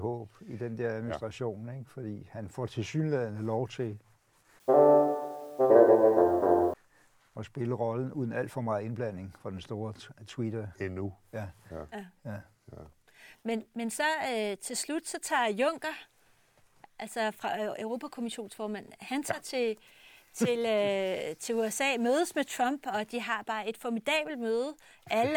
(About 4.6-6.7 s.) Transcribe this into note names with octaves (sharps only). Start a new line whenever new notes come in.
C3
D3
C3
A2
A#2
A2
A2
F2
G2
F2